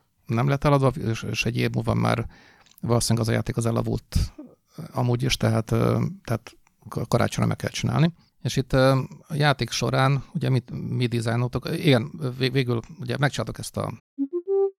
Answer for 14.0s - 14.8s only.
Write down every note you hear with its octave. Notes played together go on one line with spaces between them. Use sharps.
C#4
F4
G4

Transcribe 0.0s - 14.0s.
nem lett eladva, és egy év múlva már valószínűleg az a játék az elavult amúgy is, tehát, tehát karácsonyra meg kell csinálni. És itt a játék során, ugye mit, mi dizájnoltok, igen, végül ugye megcsináltok ezt a,